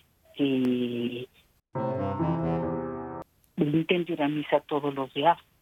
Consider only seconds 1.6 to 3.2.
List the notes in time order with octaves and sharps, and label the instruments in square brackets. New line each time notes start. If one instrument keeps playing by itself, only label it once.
[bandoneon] A2 [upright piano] C3
[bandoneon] G2
[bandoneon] F2 [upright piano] E3
[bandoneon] E2
[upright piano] E2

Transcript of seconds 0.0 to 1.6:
el